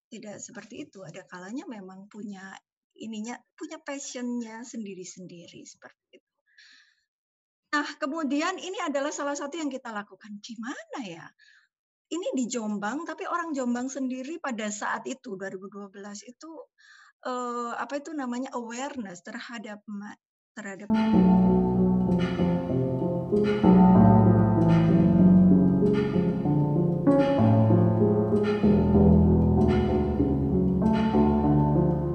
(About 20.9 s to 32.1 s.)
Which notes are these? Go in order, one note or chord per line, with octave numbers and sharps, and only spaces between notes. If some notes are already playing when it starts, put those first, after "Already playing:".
Already playing: A3
B1
B2
F#3
F2
F2
C3
F3
G#3
B1
A2
F3
E3
F#1
F#2
C#3
G#3
F2
D3
F3
C#4
A2
F3
G#3
G#3
E1
E2
B2
D2
D2
C#3
F#3
A3
D2
D3
F3